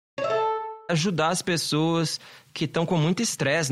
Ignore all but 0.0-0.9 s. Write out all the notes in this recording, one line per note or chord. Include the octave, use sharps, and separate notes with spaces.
C#5
E5
A4